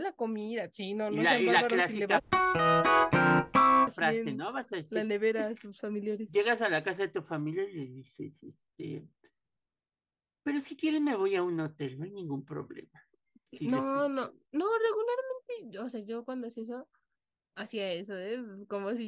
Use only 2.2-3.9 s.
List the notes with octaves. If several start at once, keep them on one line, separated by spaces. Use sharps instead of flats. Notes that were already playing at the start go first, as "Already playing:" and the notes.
F#4
E3 D#5
E4 F#4 G#4 B4 C#5
D3 F3 C4 A#4 G5
C4 E4 C#6 D6 E6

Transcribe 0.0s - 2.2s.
la comida. Sí, no, y no la, y la clásica